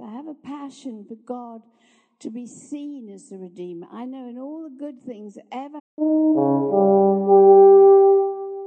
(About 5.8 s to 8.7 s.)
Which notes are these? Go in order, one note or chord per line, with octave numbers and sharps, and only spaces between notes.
D#4
C#3
G3
G4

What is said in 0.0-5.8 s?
I have a passion for God to be seen as the Redeemer. I know in all the good things that ever